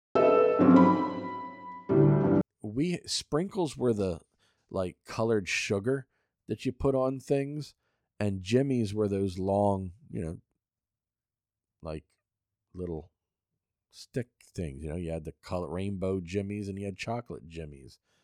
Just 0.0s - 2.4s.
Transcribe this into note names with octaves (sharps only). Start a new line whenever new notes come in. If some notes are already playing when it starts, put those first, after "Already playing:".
A4 B4 D#5 E5 A5 E6
G#2 F3 F#3 C4 C#4
B5
D2 A2 G3
G2 E3